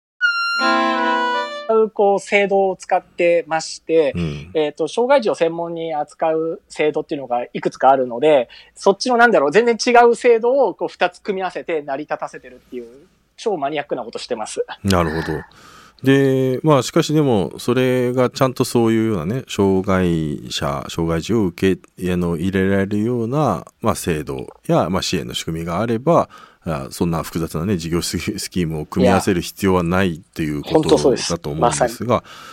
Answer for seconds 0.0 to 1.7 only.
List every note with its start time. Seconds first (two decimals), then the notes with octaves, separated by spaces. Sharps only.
0.23 F6
0.59 A#3 C4 E4
0.95 B4
1.34 D5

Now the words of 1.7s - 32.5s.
う、こう、制度を使ってまして、うん、えっと、障害児を専門に扱う制度っていうのがいくつかあるので、そっちのなんだろう、全然違う制度をこう、二つ組み合わせて成り立たせてるっていう、超マニアックなことしてます。なるほど。で、まあ、しかしでも、それがちゃんとそういうようなね、障害者、障害児を受け、あの、入れられるような、まあ、制度や、まあ、支援の仕組みがあれば、そんな複雑なね、事業スキームを組み合わせる必要はないっていうことだと思うんですが、